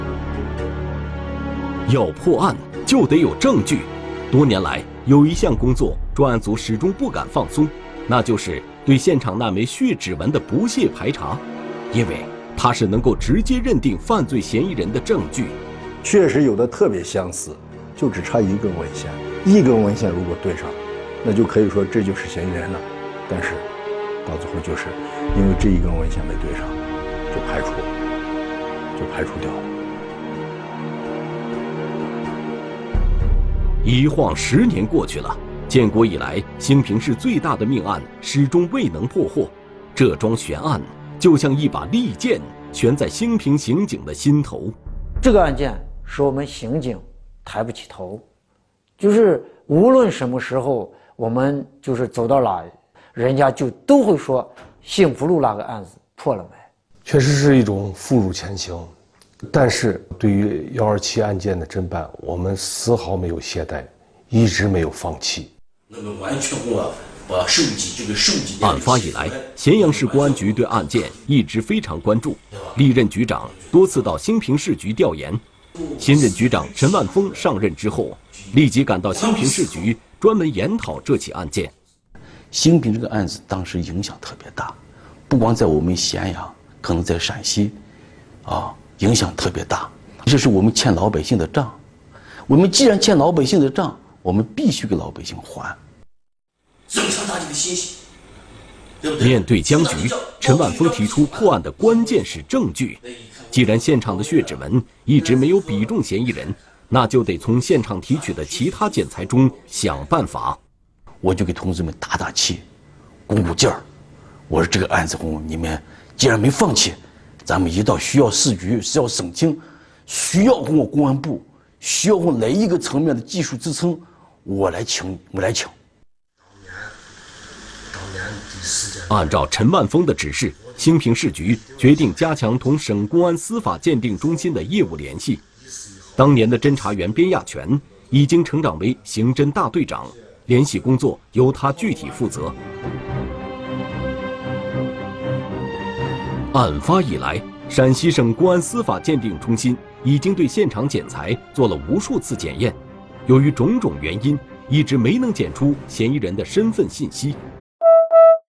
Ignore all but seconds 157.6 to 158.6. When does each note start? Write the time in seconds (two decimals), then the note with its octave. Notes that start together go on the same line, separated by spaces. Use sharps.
157.83 E5
158.12 E5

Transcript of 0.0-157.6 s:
要破案就得有证据，多年来有一项工作专案组始终不敢放松，那就是。对现场那枚血指纹的不懈排查，因为它是能够直接认定犯罪嫌疑人的证据。确实有的特别相似，就只差一根文线。一根文线如果对上，那就可以说这就是嫌疑人了。但是到最后就是因为这一根文线没对上，就排除，就排除掉了。一晃十年过去了。建国以来，兴平市最大的命案始终未能破获，这桩悬案就像一把利剑悬在兴平刑警的心头。这个案件使我们刑警抬不起头，就是无论什么时候，我们就是走到哪，人家就都会说幸福路那个案子破了没？确实是一种负重前行，但是对于幺二七案件的侦办，我们丝毫没有懈怠，一直没有放弃。那么完全我把收集这个收集。案发以来，咸阳市公安局对案件一直非常关注，历任局长多次到兴平市局调研。新任局长陈万峰上任之后，立即赶到兴平市局，专门研讨这起案件。兴平这个案子当时影响特别大，不光在我们咸阳，可能在陕西，啊，影响特别大。这是我们欠老百姓的账，我们既然欠老百姓的账，我们必须给老百姓还。增强大家的信心，面对僵局，陈万峰提出破案的关键是证据。既然现场的血指纹一直没有比中嫌疑人，那就得从现场提取的其他检材中想办法。我就给同志们打打气，鼓鼓劲儿。我说这个案子，你们既然没放弃，咱们一到需要市局、需要省厅、需要我公安部、需要哪一个层面的技术支撑，我来请，我来请。按照陈万峰的指示，兴平市局决定加强同省公安司法鉴定中心的业务联系。当年的侦查员边亚全已经成长为刑侦大队长。联系工作由他具体负责。案发以来，陕西省公安司法鉴定中心已经对现场检材做了无数次检验，由于种种原因，一直没能检出嫌疑人的身份信息。